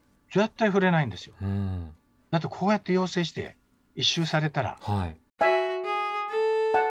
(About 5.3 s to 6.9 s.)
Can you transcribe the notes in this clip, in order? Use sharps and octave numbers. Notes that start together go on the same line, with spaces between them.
F#4 E5 G#5
G#4
A4
F#5 A5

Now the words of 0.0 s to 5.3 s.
絶対触れないんですよ。うん。だってこうやって要請して一周されたら、はい。